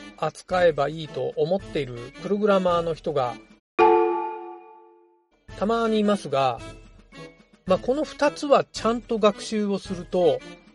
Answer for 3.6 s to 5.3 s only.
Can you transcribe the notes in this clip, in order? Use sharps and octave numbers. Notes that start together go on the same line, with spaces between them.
F4 A4 F#5 G#5 A5